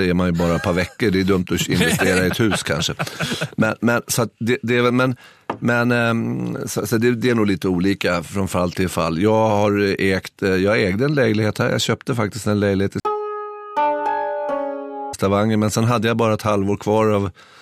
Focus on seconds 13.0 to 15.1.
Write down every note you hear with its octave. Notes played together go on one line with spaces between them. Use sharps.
G#4
D4
G#5
C#4